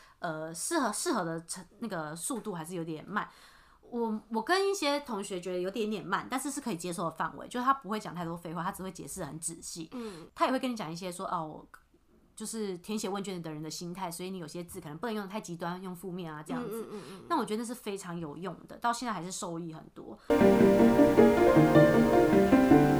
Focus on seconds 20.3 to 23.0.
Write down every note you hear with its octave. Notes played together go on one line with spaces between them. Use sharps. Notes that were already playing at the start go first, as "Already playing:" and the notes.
Already playing: A#3 C4 D4
G3
G3
A#3
D4
A#3 G#4
F4
C5
D#3
D#3 D5
A#3
F4
G3
C4
D3